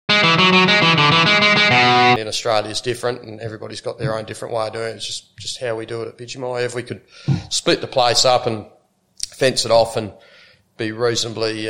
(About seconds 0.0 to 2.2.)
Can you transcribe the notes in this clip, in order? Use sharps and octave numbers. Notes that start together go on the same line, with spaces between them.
G#3
E3
F#3
F#3
G#3
E3
D3
E3
G#3
G#3
G#3
B2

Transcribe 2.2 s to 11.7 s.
in Australia is different and everybody's got their own different way of doing it. It's just, just how we do it at Bidgemia. If we could split the place up and fence it off and be reasonably